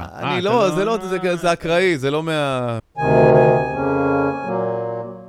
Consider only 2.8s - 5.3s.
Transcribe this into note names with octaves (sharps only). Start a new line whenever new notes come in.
D2 C3 D#3 G#5
G#5
F2 C#3 F3 A#3 C#4
A#2 F#3 A#3